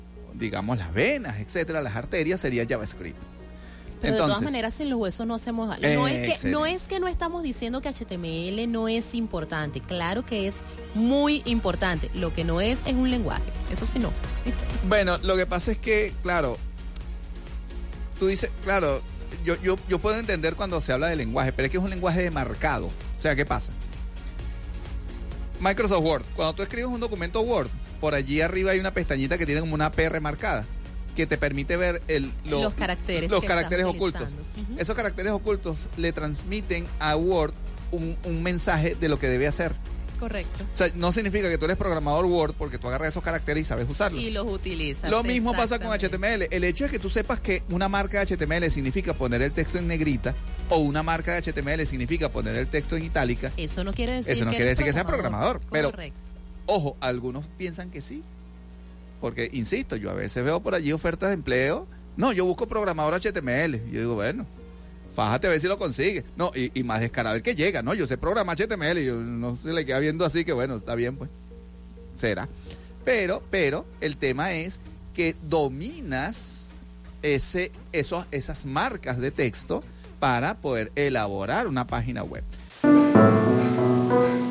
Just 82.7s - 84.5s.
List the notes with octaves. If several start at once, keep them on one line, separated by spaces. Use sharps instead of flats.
D4
A2
B2
B2
B3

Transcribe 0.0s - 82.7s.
digamos las venas, etcétera, las arterias, sería JavaScript. Pero de todas Entonces, maneras, sin los huesos no hacemos algo. No es, que, Excelente. no es que no estamos diciendo que HTML no es importante. Claro que es muy importante. Lo que no es es un lenguaje. Eso sí no. Bueno, lo que pasa es que, claro, tú dices, claro, yo, yo, yo puedo entender cuando se habla de lenguaje, pero es que es un lenguaje de marcado. O sea, ¿qué pasa? Microsoft Word, cuando tú escribes un documento Word, por allí arriba hay una pestañita que tiene como una PR marcada, que te permite ver el, lo- Los caracteres los caracteres ocultos. Esos caracteres ocultos le transmiten a Word un, un mensaje de lo que debe hacer. Correcto. O sea, no significa que tú eres programador Word porque tú agarras esos caracteres y sabes usarlos. Y los utilizas. Lo mismo pasa con. HTML. El hecho de que tú sepas que una marca de HTML significa poner el texto en negrita o una marca de HTML significa poner el texto en itálica. Eso no quiere decir Eso no que quiere decir que sea programador, pero- Correcto. Ojo, algunos piensan que sí. Porque, insisto, yo a veces veo por allí ofertas de empleo. No, yo busco programador HTML. Yo digo, bueno, fájate a ver si lo consigue. No, y, y más descarado el que llega. No, yo sé programar HTML. Y yo no se le queda viendo así que, bueno, está bien, pues. Será. Pero, pero, el tema es que dominas ese, esas marcas de texto para poder elaborar una página web.